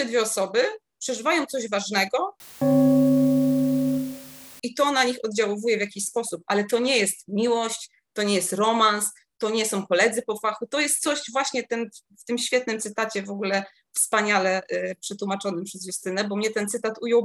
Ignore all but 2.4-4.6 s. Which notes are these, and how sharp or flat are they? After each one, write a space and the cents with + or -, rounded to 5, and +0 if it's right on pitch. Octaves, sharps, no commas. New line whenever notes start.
D3 +0 C4 -5 C#5 +5